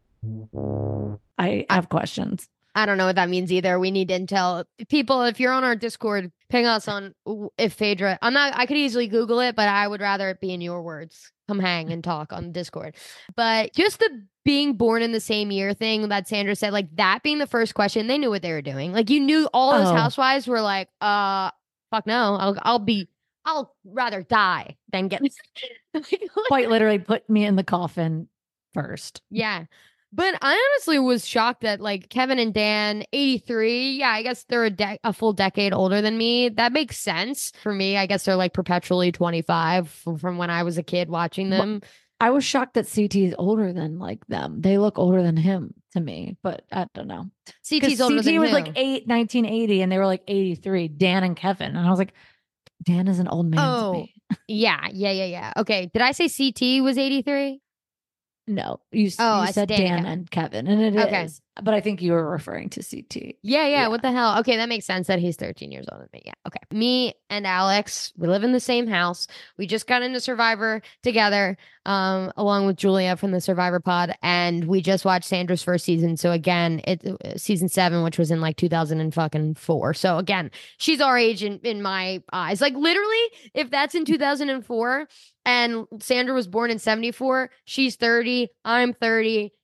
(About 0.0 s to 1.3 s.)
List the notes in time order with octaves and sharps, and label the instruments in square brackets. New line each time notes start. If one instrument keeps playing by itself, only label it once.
[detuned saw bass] A2
[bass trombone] C#2 [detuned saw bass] G#2